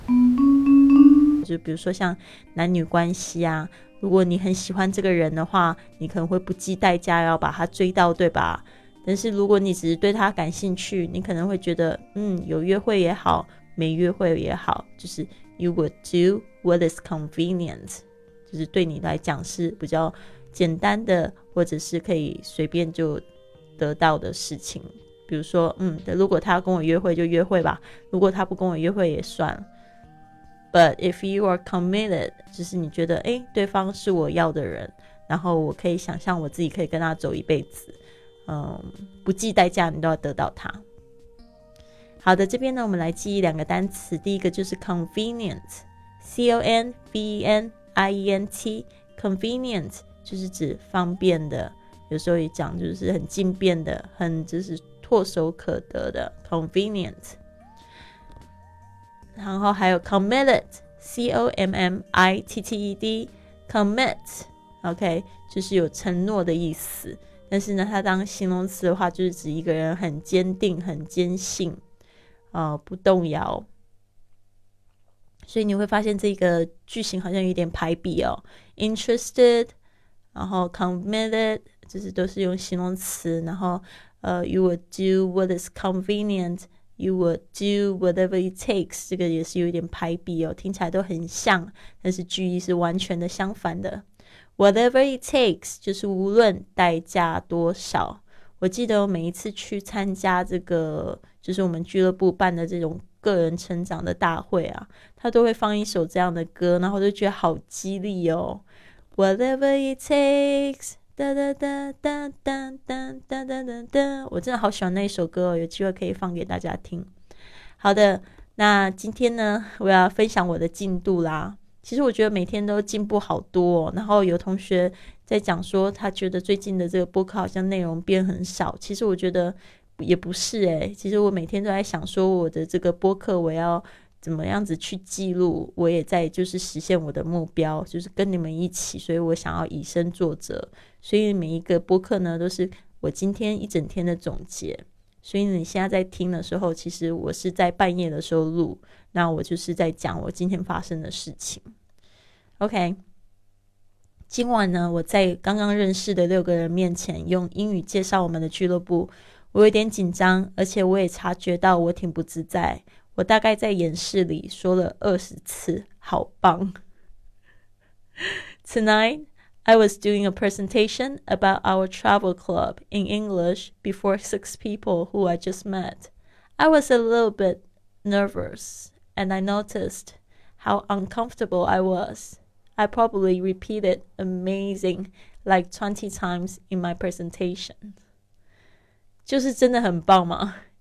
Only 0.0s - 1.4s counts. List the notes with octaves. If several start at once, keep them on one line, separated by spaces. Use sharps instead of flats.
B3
C#4
C#4
C#4
D4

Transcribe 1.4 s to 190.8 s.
就比如说像男女关系啊，如果你很喜欢这个人的话，你可能会不计代价要把他追到，对吧？但是如果你只是对他感兴趣，你可能会觉得，嗯，有约会也好，没约会也好，就是 you would do what is convenient，就是对你来讲是比较简单的，或者是可以随便就得到的事情。比如说，嗯，如果他要跟我约会就约会吧，如果他不跟我约会也算。But if you are committed，就是你觉得，哎，对方是我要的人，然后我可以想象我自己可以跟他走一辈子，嗯，不计代价你都要得到他。好的，这边呢，我们来记忆两个单词，第一个就是 convenient，c o n v e n i e n t，convenient 就是指方便的，有时候也讲就是很近便的，很就是。唾手可得的 convenient，然后还有 committed，c o m m i t t e d，commit，OK，就是有承诺的意思。但是呢，它当形容词的话，就是指一个人很坚定、很坚信，啊，不动摇。所以你会发现这个句型好像有点排比哦，interested，然后 committed，就是都是用形容词，然后。呃，you would do what is convenient. You would do whatever it takes. 这个也是有一点排比哦，听起来都很像，但是句意是完全的相反的。Whatever it takes 就是无论代价多少。我记得我每一次去参加这个，就是我们俱乐部办的这种个人成长的大会啊，他都会放一首这样的歌，然后就觉得好激励哦。Whatever it takes. 哒哒哒哒哒哒哒哒哒哒！我真的好喜欢那一首歌哦，有机会可以放给大家听。好的，那今天呢，我要分享我的进度啦。其实我觉得每天都进步好多。然后有同学在讲说，他觉得最近的这个播客好像内容变很少。其实我觉得也不是诶，其实我每天都在想说，我的这个播客我要。怎么样子去记录？我也在就是实现我的目标，就是跟你们一起，所以我想要以身作则。所以每一个播客呢，都是我今天一整天的总结。所以你现在在听的时候，其实我是在半夜的时候录，那我就是在讲我今天发生的事情。OK，今晚呢，我在刚刚认识的六个人面前用英语介绍我们的俱乐部，我有点紧张，而且我也察觉到我挺不自在。我大概在演示里说了二十次，好棒。Tonight, I was doing a presentation about our travel club in English before six people who I just met. I was a little bit nervous and I noticed how uncomfortable I was. I probably repeated amazing like 20 times in my presentation. 就是真的很棒吗？